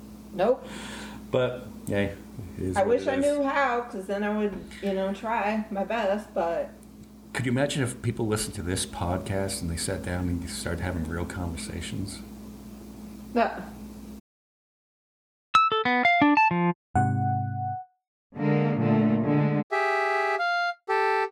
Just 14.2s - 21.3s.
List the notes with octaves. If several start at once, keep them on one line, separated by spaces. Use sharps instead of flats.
E6
A4
B3
F5
D4
A5
F3
G#2 C3 F#5
D3 G#3 A#3
A#2 D3 A3
D3 G#3
G4 G#4 E5
F5
G4 A4